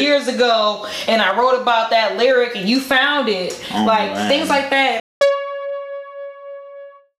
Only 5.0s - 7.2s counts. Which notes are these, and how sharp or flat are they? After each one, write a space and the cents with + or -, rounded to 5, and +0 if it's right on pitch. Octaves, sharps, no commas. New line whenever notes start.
C#5 +20